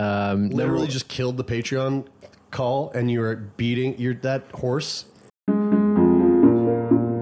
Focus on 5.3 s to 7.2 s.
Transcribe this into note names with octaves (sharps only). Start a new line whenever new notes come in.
G#3
G#3
F2
F3
A#2
A#3
A#2